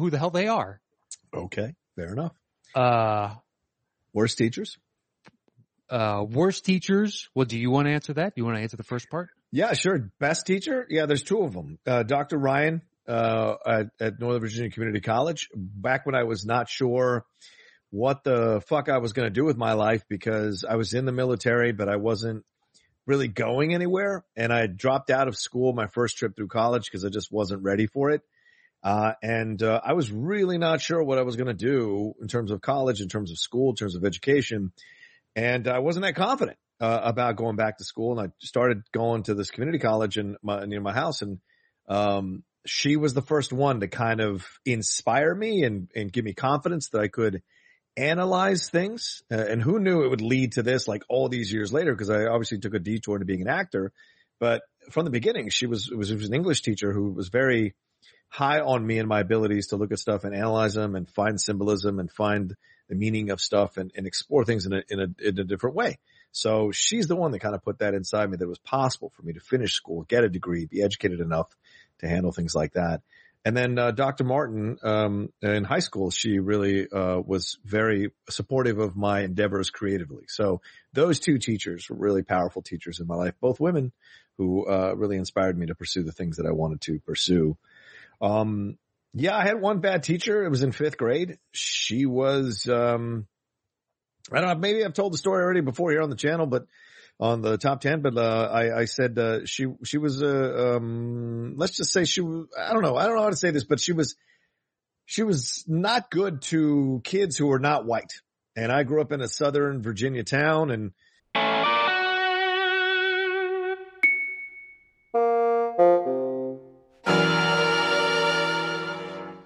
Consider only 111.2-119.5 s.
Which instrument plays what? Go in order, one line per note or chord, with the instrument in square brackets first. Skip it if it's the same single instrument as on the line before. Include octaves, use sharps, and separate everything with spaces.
[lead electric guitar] A3 C#4
A#4 D5
F#4
[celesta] C#7
[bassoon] A#3
F3
C3
[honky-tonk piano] B1 F#2 E3 [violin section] A#4 D5 [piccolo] F6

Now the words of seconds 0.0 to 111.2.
who the hell they are. okay. Fair enough. Uh, Worst teachers? uh, worst teachers. Well, do you want to answer that? Do you want to answer the first part? Yeah, sure. Best teacher? Yeah, there's two of them. Uh, Dr. Ryan, uh, at, at Northern Virginia Community College. Back when I was not sure what the fuck I was going to do with my life because I was in the military, but I wasn't really going anywhere. And I dropped out of school my first trip through college because I just wasn't ready for it. Uh, and, uh, I was really not sure what I was going to do in terms of college, in terms of school, in terms of education. And I wasn't that confident uh, about going back to school. And I started going to this community college in my, near my house. And, um, she was the first one to kind of inspire me and, and give me confidence that I could analyze things. Uh, and who knew it would lead to this like all these years later? Cause I obviously took a detour into being an actor, but from the beginning, she was, was, was an English teacher who was very high on me and my abilities to look at stuff and analyze them and find symbolism and find the meaning of stuff and, and explore things in a, in a, in a different way. So she's the one that kind of put that inside me that it was possible for me to finish school, get a degree, be educated enough to handle things like that. And then uh, Dr. Martin um, in high school, she really uh, was very supportive of my endeavors creatively. So those two teachers were really powerful teachers in my life, both women who uh, really inspired me to pursue the things that I wanted to pursue. Um, yeah, I had one bad teacher. It was in fifth grade. She was, um, I don't know, maybe I've told the story already before here on the channel, but on the top 10, but, uh, I, I said, uh, she, she was, uh, um, let's just say she I don't know, I don't know how to say this, but she was, she was not good to kids who were not white. And I grew up in a Southern Virginia town and,